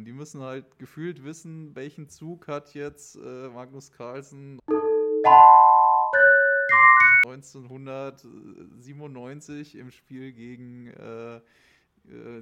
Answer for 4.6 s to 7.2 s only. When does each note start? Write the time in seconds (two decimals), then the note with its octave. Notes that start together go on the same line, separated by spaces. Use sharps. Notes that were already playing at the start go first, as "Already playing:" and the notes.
4.68 D#4 A4
5.24 D#5 F#5 A5 B5 C6
6.13 C#5 F#6 G6 A6
6.69 C6 D6 A#6 C7
6.97 F#6 C#7